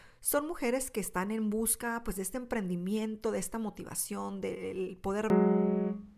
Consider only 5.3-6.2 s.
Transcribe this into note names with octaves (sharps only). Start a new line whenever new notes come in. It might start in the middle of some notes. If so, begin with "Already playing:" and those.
Already playing: F#3 G#3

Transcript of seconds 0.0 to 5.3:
son mujeres que están en busca pues de este emprendimiento, de esta motivación, del poder